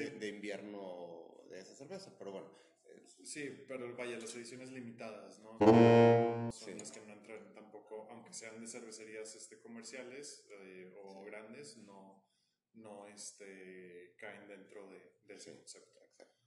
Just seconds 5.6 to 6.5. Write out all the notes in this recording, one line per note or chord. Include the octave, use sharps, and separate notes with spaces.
G#2
A2
A#2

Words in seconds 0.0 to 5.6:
de, de invierno de esa cerveza, pero bueno. Eh, Sí, pero vaya, las ediciones limitadas, ¿no?